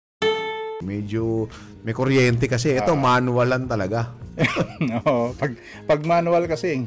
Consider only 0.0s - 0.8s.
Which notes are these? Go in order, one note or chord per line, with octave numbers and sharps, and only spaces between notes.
A4